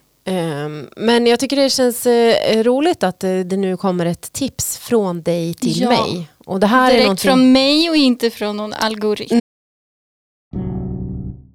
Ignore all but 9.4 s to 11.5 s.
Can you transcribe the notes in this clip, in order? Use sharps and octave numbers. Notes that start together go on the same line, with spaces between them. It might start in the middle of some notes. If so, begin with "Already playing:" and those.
D1 C2 F#3